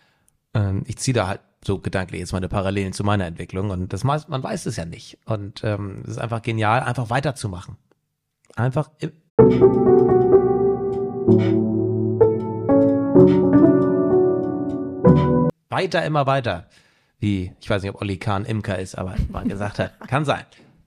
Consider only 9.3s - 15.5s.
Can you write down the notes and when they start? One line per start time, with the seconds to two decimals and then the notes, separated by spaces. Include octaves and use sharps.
9.39 C#2 B2 F#3 A4
9.61 G4
9.86 F#4
10.09 F#4
10.32 G4
11.27 A2 F#3
12.21 A4
12.69 C#4
13.15 F#2 C#3 F#3 D4
13.43 C#4
13.53 D4
13.62 E4
14.10 F#4
15.04 E2 D3 F#3 B4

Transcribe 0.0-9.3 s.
Ähm, ich ziehe da halt so gedanklich jetzt meine Parallelen zu meiner Entwicklung und das meist, man weiß es ja nicht. Und ähm, es ist einfach genial, einfach weiterzumachen. Einfach i-